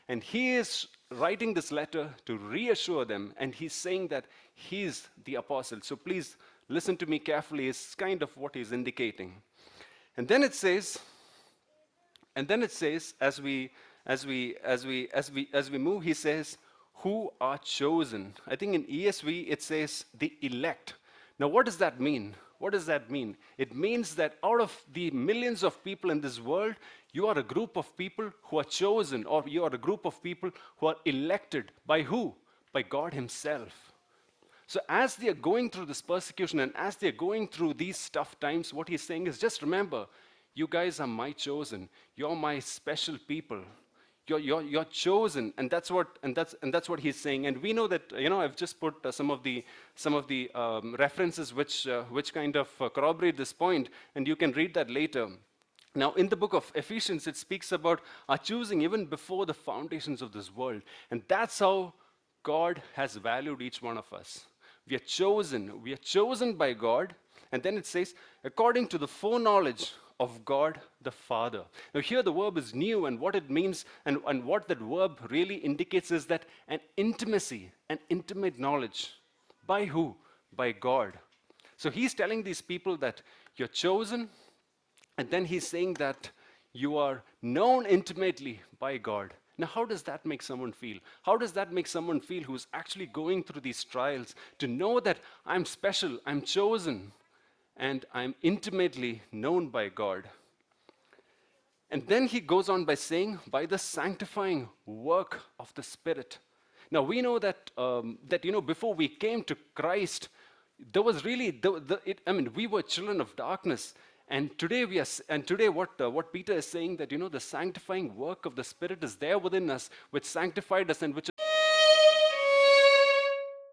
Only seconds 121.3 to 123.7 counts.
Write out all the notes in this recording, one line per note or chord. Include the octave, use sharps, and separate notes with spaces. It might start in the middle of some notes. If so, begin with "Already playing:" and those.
D#5
C#5